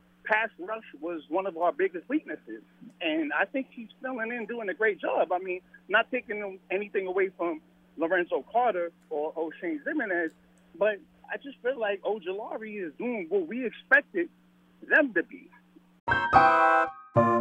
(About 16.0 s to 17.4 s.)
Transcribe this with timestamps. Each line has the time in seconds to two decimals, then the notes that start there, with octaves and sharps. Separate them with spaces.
16.08 C#5 A#5 C6 E6 G6
16.33 E4 B4 C5 G5 C#6 D#6
17.16 A#2 F4 D5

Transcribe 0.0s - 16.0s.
Pass rush was one of our biggest weaknesses, and I think he's filling in, doing a great job. I mean, not taking anything away from Lorenzo Carter or Oshane Ximines, but I just feel like Ojulari is doing what we expected them to be.